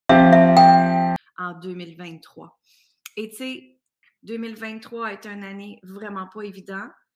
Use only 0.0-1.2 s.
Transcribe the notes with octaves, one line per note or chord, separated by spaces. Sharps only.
F3 C4 G4 E5
E5
G5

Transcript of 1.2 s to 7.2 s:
en 2023. Et tu sais, 2023 est une année vraiment pas évidente.